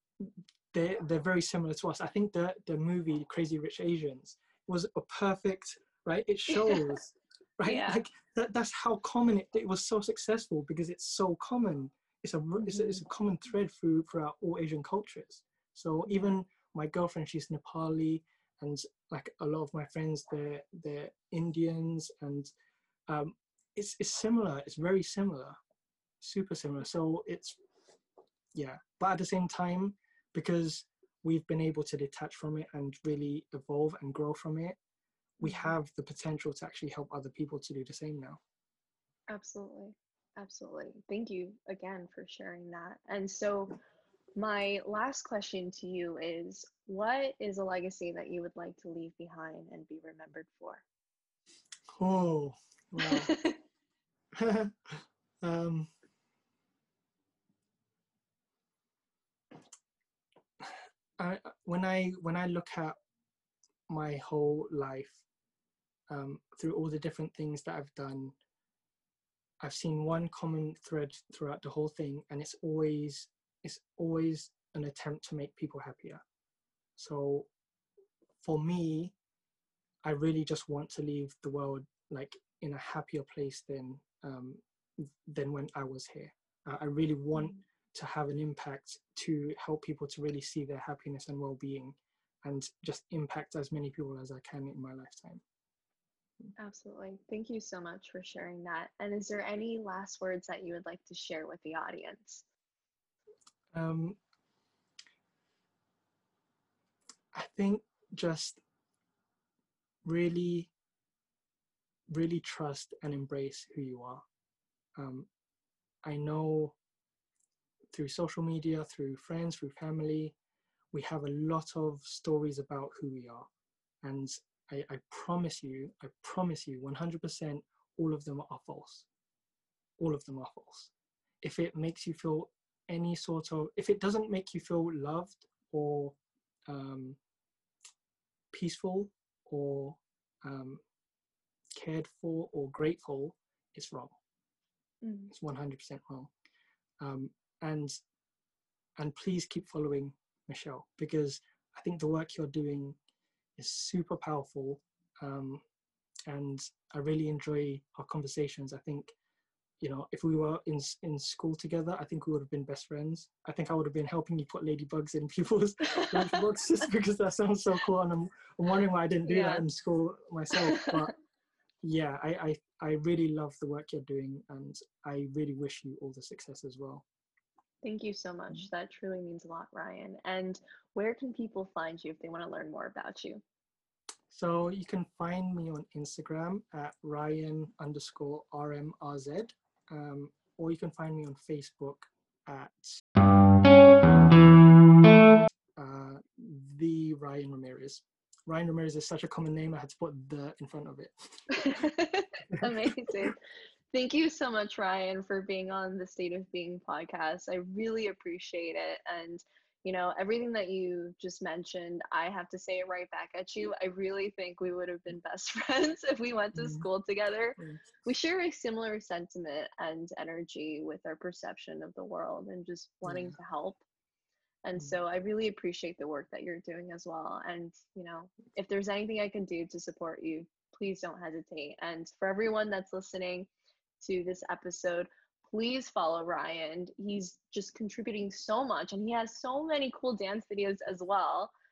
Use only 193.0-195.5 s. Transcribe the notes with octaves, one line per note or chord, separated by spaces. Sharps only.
G2
C#4
E2
E3
A3